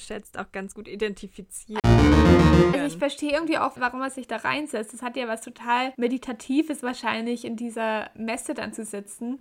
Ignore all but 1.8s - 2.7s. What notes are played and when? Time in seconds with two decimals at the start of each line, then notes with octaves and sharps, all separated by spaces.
1.84 A#1 A#2
1.98 D2 D3
2.12 D#2 D#3
2.25 F2 F3
2.39 D#2 D#3
2.53 F3